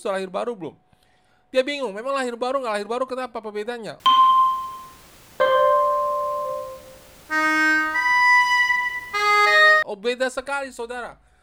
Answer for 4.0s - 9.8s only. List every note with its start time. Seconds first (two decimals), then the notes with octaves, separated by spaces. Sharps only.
4.06 C6
5.40 C5 D5 C6
7.31 D#4
7.95 B5
9.14 G#4
9.46 D#5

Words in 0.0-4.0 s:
sudah lahir baru belum? Dia bingung, memang lahir baru nggak lahir baru kenapa? Apa bedanya?